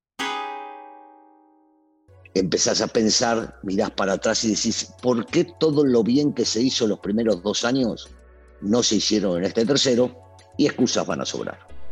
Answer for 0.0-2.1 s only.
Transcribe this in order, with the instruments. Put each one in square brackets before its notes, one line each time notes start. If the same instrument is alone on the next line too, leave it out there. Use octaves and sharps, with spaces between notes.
[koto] D#4 G4 G#4 B4 C#5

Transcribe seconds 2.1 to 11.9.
empezás a pensar, mirás para atrás y decís, ¿por qué todo lo bien que se hizo los primeros dos años no se hicieron en este tercero y excusas van a sobrar.